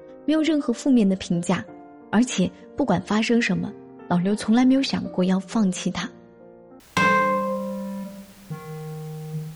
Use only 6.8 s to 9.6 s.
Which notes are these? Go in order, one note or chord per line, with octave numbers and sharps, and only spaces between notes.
G3 C5
D#3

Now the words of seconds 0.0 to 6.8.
没有任何负面的评价，而且不管发生什么，老刘从来没有想过要放弃他。